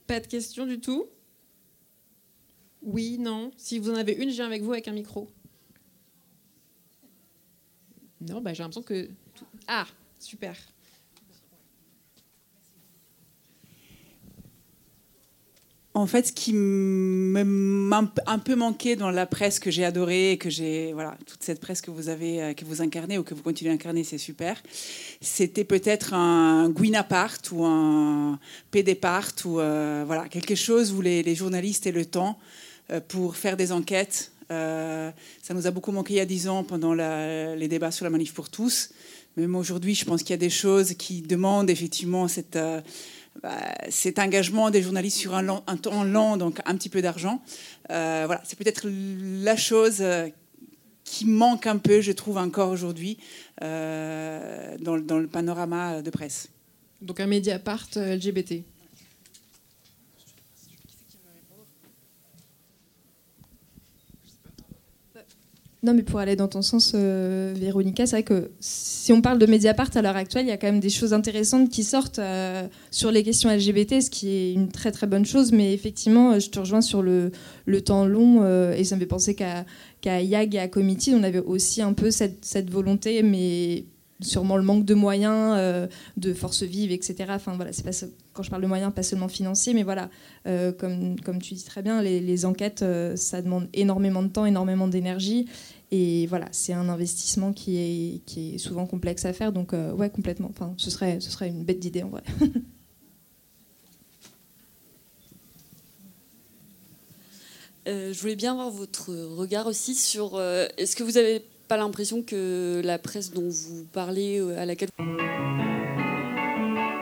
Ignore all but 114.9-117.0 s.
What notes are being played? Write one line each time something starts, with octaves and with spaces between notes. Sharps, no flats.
E3
G#3 C#4 G#4 C#5
C#3
E3 A3 C#4 F#4
C#3
F#3 B3 D4 G#4
B3
D4 A4 C#5
A3
D4 F#4 A4 C#5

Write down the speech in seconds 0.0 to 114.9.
Pas de questions du tout? Oui, non. Si vous en avez une, viens avec vous avec un micro. Non, bah, j'ai l'impression que... Ah, super. En fait, ce qui m'a un peu manqué dans la presse que j'ai adorée que j'ai, voilà, toute cette presse que vous avez, euh, que vous incarnez ou que vous continuez à incarner, c'est super. C'était peut-être un Guinapart ou un Pédépart ou euh, voilà quelque chose où les, journalistes aient le temps euh, pour faire des enquêtes. ça nous a beaucoup manqué il y a dix ans pendant les débats sur la manif pour tous. Même aujourd'hui, je pense qu'il y a des choses qui demandent effectivement cette bah, cet engagement des journalistes sur un, temps lent, donc un petit peu d'argent. Euh, voilà, c'est peut-être la chose euh, qui manque un peu, je trouve, encore aujourd'hui euh, dans, dans, le panorama de presse. Donc un Mediapart LGBT. Non, mais pour aller dans ton sens, euh, Véronica, c'est vrai que si on parle de Mediapart à l'heure actuelle, il y a quand même des choses intéressantes qui sortent euh, sur les questions LGBT, ce qui est une très très bonne chose. Mais effectivement, euh, je te rejoins sur le, temps long et ça me fait penser qu'à YAG et à Committee, on avait aussi un peu cette, volonté, mais sûrement le manque de moyens, de forces vives, etc. Enfin voilà, c'est pas quand je parle de moyens, pas seulement financiers, mais voilà, comme, comme tu dis très bien, les enquêtes, ça demande énormément de temps, énormément d'énergie, et voilà, c'est un investissement qui est, souvent complexe à faire. Donc, euh, ouais, complètement. Enfin, ce, serait, ce serait une bête d'idée en vrai. Euh, je voulais bien avoir votre regard aussi sur. Euh, est-ce que vous n'avez pas l'impression que la presse dont vous parlez, à laquelle